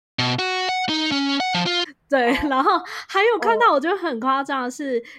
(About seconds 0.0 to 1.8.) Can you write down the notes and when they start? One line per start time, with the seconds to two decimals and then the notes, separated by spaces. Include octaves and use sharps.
0.19 B2
0.39 F#4
0.69 F#5
0.89 D#4
1.12 C#4
1.40 F#5
1.54 F3
1.66 F4